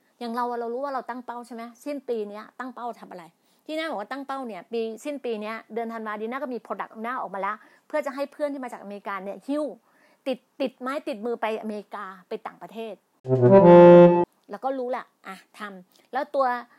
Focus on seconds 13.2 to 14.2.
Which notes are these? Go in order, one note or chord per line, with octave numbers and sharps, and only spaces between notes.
C3
B2
G3
F3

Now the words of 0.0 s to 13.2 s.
อย่างเราเรารู้ว่าเราตั้งเป้าใช่ไหมสิ้นปีนี้ตั้งเป้าทำอะไรที่น่าบอกว่าตั้งเป้าเนี่ยปีสิ้นปีนี้เดือนธันวาดีน่าก็มีโปรดักต์หน้าออกมาแล้วเพื่อจะให้เพื่อนที่มาจากอเมริกาเนี่ยหิ้วติดติดไม้ติดมือไปอเมริกาไปต่างประเทศ